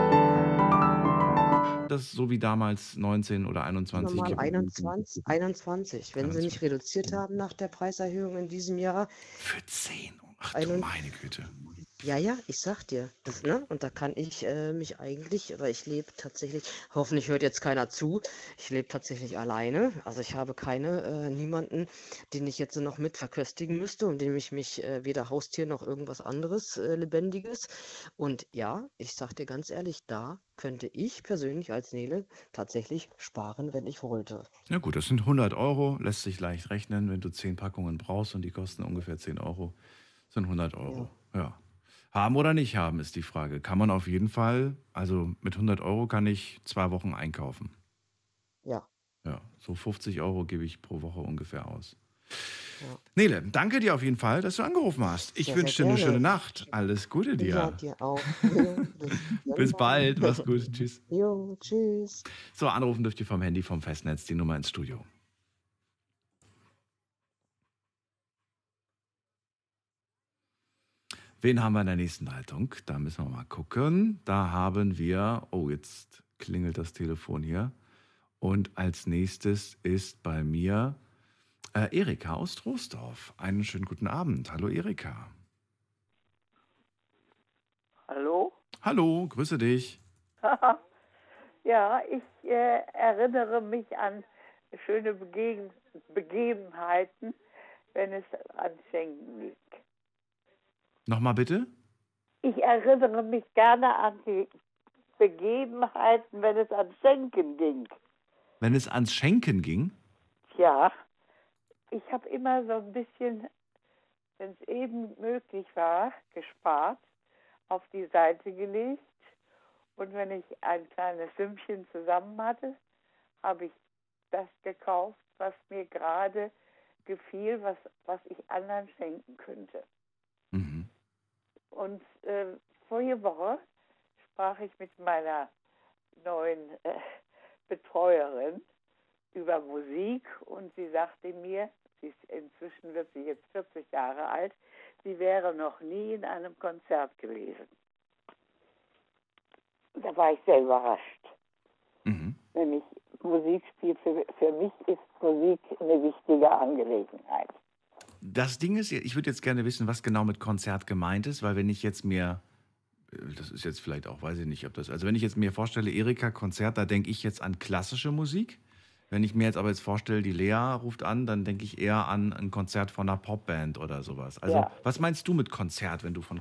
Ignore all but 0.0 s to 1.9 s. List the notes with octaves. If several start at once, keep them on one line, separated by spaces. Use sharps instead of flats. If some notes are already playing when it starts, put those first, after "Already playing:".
Already playing: E2 G3 A4 B4 A5
D3 A5
E2
G3 B5
D6
E2 E6
D3 C6
B5
E2
A5
D4 B5